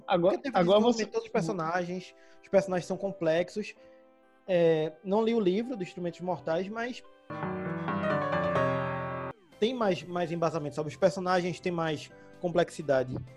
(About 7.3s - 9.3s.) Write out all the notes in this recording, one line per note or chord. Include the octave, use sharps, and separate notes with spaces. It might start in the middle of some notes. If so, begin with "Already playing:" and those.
Already playing: A2 D#3 D5
F#2
E3
G2
D#5
D3 D5
C#5
F2 D5
D5
C3 C#5 D#5